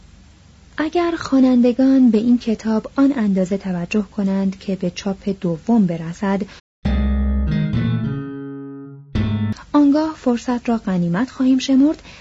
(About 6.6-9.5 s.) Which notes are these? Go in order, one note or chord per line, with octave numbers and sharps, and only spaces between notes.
C2 G3 G#3
D#3 G#3
A#2 E3 F#3 A3
C#3
G#2 C3 A3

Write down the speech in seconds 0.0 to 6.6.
اگر خوانندگان به این کتاب آن اندازه توجه کنند که به چاپ دوم برسد